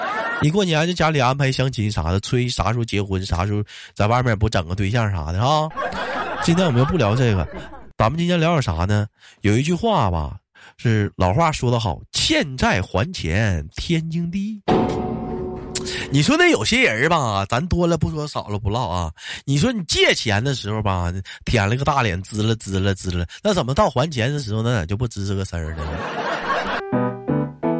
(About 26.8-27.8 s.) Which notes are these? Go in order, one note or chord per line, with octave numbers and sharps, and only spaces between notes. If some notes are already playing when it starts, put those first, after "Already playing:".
Already playing: G4
B2 G3 B3
D2 D3 B3
E3 B3 E4 A4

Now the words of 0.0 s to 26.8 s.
一过年就家里安排相亲啥的，催啥时候结婚，啥时候在外面不整个对象啥的啊。今天我们不聊这个，咱们今天聊点啥呢？有一句话吧，是老话说得好，欠债还钱天经地义。你说那有些人吧，咱多了不说，少了不唠啊。你说你借钱的时候吧，舔了个大脸，滋了滋了滋了，那怎么到还钱的时候，那咋就不吱吱个声儿呢？